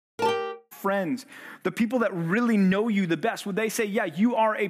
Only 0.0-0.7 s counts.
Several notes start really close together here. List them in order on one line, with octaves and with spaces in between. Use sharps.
A#4 A5 G4 G5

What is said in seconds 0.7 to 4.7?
friends, the people that really know you the best, would they say, yeah, you are a